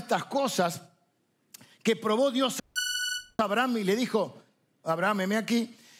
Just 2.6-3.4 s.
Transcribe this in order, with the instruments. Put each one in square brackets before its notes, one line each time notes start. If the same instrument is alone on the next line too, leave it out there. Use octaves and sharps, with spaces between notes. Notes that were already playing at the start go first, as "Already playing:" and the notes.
[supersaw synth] F#6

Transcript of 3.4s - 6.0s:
a Abraham y le dijo, Abraham, me aquí,